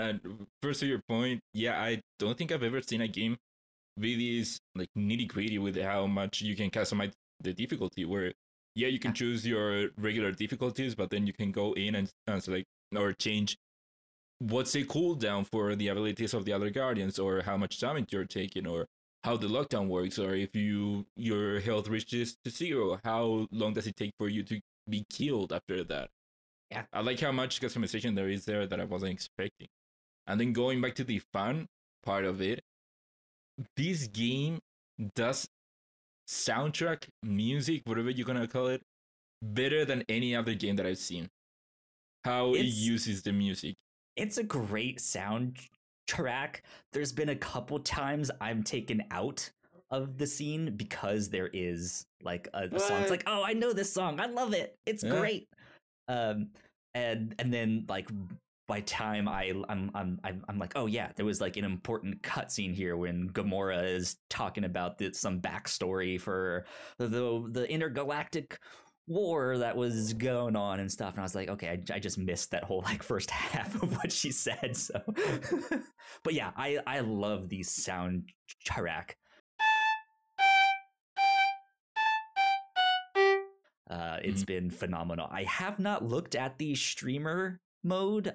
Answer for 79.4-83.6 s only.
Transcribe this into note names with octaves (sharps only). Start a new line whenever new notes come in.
A5
G5
G5
A5
G5
F#5
G4